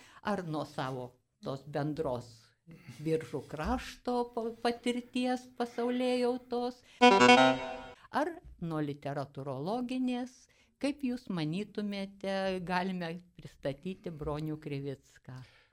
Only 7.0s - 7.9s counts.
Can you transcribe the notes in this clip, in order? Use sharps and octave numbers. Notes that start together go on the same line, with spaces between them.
B3
G3
B2
B3
C3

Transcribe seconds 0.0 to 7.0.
ar nuo savo tos bendros biržų krašto patirties pasaulėjautos,